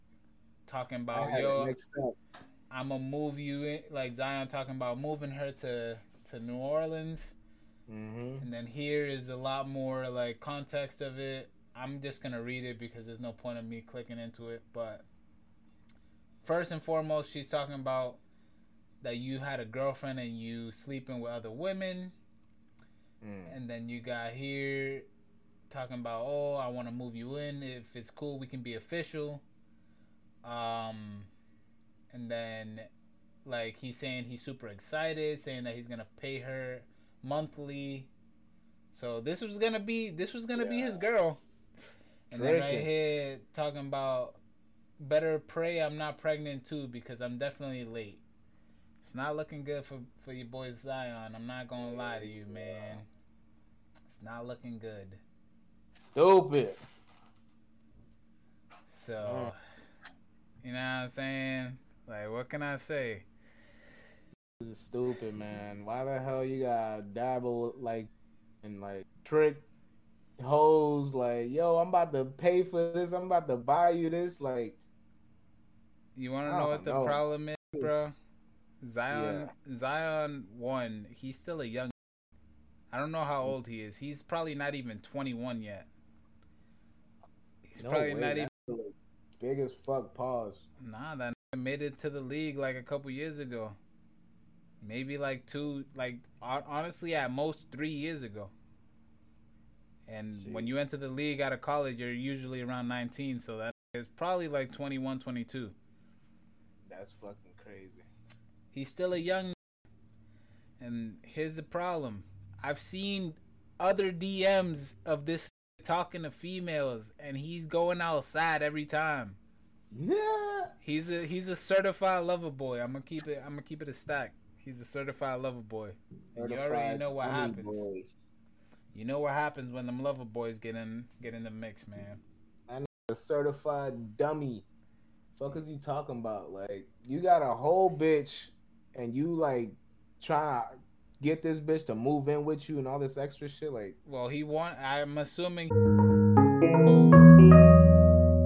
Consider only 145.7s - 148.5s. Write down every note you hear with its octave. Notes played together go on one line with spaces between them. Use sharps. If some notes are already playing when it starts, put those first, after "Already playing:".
Already playing: G#2 A#4
G#2
A#4
G#2
C#3 G#4
E3
A#4
B3
E2 C#5
F#3
D#5